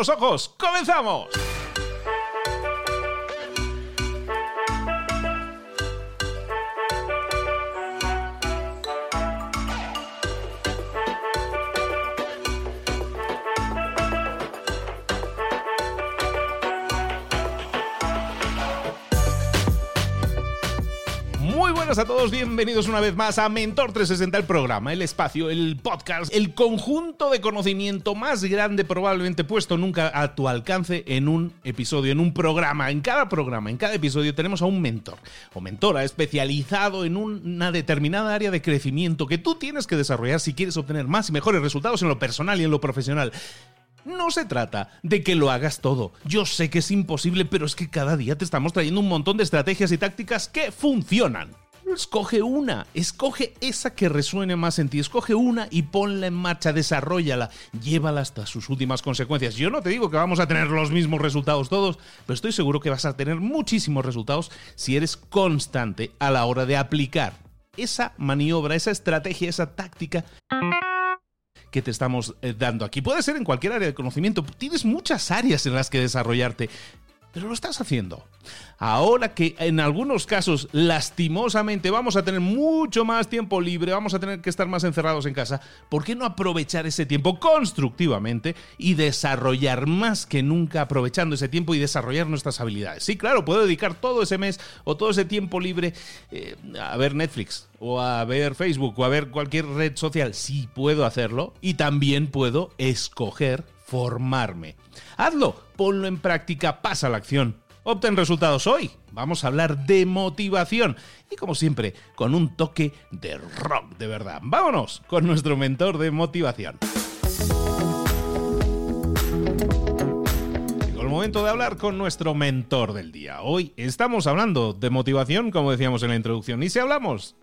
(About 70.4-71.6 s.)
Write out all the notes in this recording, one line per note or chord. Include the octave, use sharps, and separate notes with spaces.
C4
F3
F4
F#4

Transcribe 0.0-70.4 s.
los ojos! ¡Comenzamos! A todos, bienvenidos una vez más a Mentor 360, el programa, el espacio, el podcast, el conjunto de conocimiento más grande probablemente puesto nunca a tu alcance en un episodio, en un programa. En cada programa, en cada episodio tenemos a un mentor o mentora especializado en una determinada área de crecimiento que tú tienes que desarrollar si quieres obtener más y mejores resultados en lo personal y en lo profesional. No se trata de que lo hagas todo. Yo sé que es imposible, pero es que cada día te estamos trayendo un montón de estrategias y tácticas que funcionan. Escoge una, escoge esa que resuene más en ti, escoge una y ponla en marcha, desarrollala, llévala hasta sus últimas consecuencias. Yo no te digo que vamos a tener los mismos resultados todos, pero estoy seguro que vas a tener muchísimos resultados si eres constante a la hora de aplicar esa maniobra, esa estrategia, esa táctica